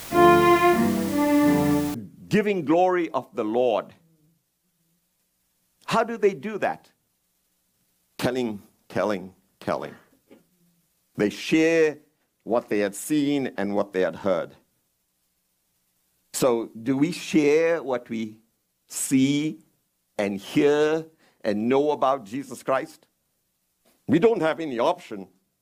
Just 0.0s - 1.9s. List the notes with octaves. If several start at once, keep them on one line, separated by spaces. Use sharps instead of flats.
D2 D3 F3 F4
G2 E3 A#3
D4
F2 D3 G3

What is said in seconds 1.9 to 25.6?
giving glory of the Lord. How do they do that? Telling, telling, telling. They share what they had seen and what they had heard. So, do we share what we see and hear and know about Jesus Christ? We don't have any option